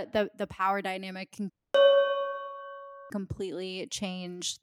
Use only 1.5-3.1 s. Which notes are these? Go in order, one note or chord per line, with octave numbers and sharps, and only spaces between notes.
C#5